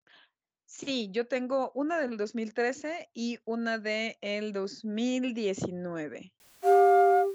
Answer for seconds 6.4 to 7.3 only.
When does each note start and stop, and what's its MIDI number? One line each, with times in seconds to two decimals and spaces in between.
6.64 7.28 67
6.64 7.22 77